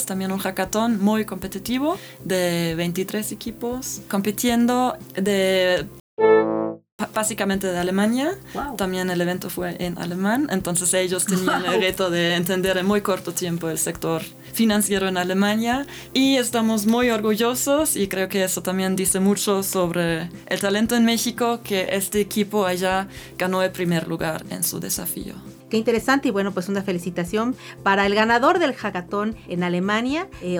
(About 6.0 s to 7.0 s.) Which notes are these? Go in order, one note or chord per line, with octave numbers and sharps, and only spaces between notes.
A2 E3 A4